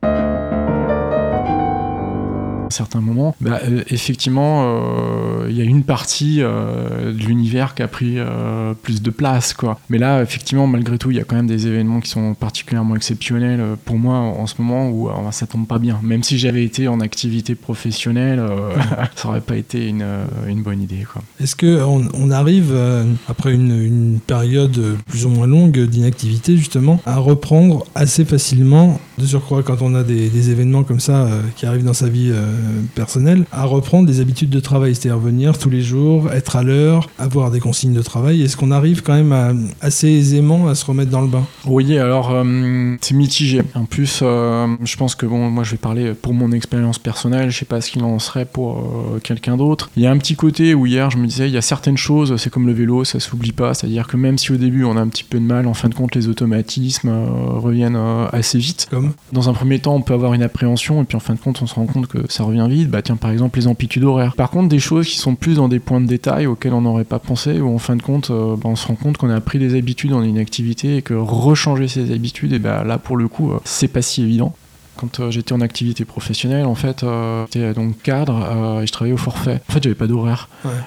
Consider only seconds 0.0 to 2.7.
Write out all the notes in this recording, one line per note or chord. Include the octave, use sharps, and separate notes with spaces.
D2 D#5
D2
D2
D2
D3 A#4
D2
D5
D2
D#5
D2
G1 F#5
D#3 G5
F#5
D#3
D#3
G2
G1
G3